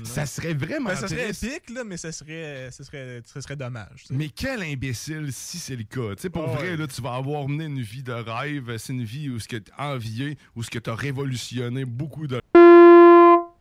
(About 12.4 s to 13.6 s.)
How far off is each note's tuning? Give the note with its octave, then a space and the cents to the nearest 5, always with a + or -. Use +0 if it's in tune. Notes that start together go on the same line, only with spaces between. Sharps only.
F4 -25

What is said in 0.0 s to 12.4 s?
là. Ça serait vraiment Ben, ça serait triste. épique, là, mais ça serait, ça serait, ça serait dommage. Mais quel imbécile si c'est le cas. Pour Ah vrai, ouais. là, tu vas avoir mené une vie de rêve. C'est une vie où ce que t'as envié, où ce que t'as révolutionné beaucoup dans